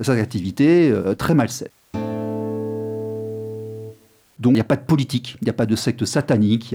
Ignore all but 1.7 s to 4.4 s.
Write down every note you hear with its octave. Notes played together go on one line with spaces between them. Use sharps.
A2 A3 C4 D4